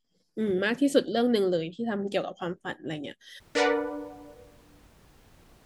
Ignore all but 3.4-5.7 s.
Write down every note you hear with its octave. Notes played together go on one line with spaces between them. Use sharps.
D4 A#4 B4 D5 F#5